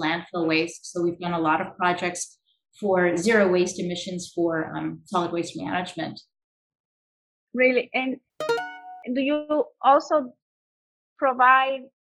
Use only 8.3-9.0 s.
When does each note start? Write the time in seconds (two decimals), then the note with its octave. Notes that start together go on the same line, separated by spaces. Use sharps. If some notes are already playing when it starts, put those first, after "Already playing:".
8.40 D#5
8.49 A#4
8.57 F#5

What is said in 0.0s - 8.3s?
landfill waste. So we've done a lot of projects for zero waste emissions for um, solid waste management. Really, and